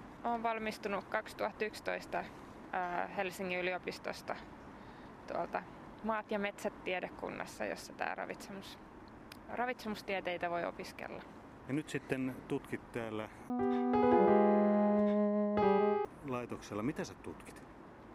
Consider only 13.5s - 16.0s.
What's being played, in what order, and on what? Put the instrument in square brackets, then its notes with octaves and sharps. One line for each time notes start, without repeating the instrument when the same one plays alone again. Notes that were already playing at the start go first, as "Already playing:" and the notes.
Already playing: [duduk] B3
[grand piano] G4
G#4
B4
F4 G#4
[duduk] G3
[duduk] G#3 [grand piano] G4
[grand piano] G#4
[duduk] G3 [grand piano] G4
[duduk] G#3